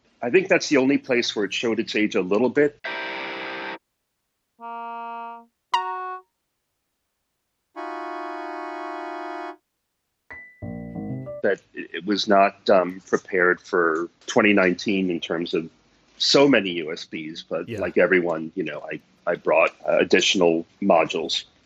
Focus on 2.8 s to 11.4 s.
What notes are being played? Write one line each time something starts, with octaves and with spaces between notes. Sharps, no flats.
D4 E4 G4 A#4 C5 E5
A#3
F#4 A#5
D#4 F4 F#4 G#5 B5 C#6
B6
A#1
G#1
C3
D5